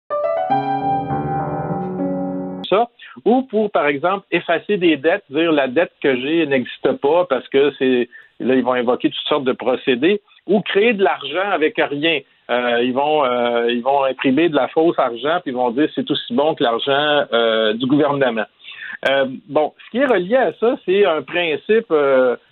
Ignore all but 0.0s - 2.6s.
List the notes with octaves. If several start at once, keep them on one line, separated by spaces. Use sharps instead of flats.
D5
E5
F#5
C#3 G5
E1
D2
E1
F#3
C#4